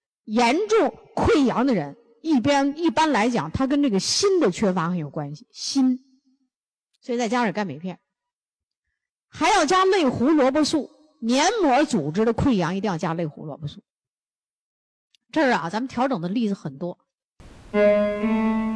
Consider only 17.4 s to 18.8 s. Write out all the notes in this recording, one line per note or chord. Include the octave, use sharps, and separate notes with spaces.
G#3
A3